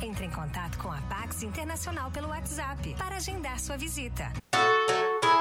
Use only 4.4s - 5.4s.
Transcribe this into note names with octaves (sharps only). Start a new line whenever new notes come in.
A2 F#4 A4
F#3 A3
A2 E4 G#4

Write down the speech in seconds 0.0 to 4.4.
Entre em contato com a Pax Internacional pelo WhatsApp para agendar sua visita.